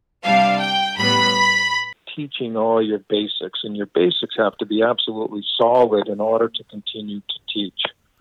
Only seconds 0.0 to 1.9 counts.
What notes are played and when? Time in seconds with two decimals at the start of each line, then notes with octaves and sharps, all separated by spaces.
0.24 C3 G3 D4 F5
0.60 G5
0.98 A2 G3 B3 B5